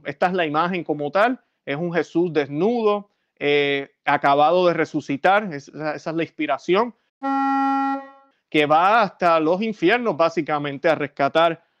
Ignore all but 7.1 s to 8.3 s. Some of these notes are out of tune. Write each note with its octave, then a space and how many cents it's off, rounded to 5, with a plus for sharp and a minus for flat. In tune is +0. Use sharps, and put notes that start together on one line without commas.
C#4 -25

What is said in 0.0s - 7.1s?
Esta es la imagen como tal, es un Jesús desnudo, eh, acabado de resucitar, esa es la inspiración